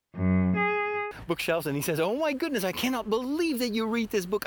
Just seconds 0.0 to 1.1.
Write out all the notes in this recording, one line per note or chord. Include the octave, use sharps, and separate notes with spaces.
F#2
G#4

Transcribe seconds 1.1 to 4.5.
bookshelves, and he says, "Oh my goodness, I cannot believe that you read this book.